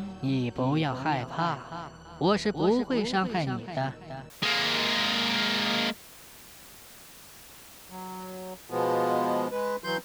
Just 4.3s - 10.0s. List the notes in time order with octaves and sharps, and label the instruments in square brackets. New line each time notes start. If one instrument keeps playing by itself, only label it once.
[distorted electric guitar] G#3 A#3
[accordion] F#3
B2 F3 G#3 B3
G#3 B4
E3 F#3 C6 G6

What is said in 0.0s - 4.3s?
你不要害怕，我是不会伤害你的。